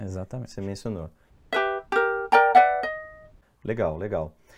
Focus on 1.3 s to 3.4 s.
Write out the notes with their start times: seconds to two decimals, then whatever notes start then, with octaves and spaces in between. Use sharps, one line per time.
1.53 G4 B4 E5
1.92 G4 A#4
2.32 A#4 D5 G5 A#5
2.55 B4 D5 E5 F#5
2.83 D#5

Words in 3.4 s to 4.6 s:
Legal, legal.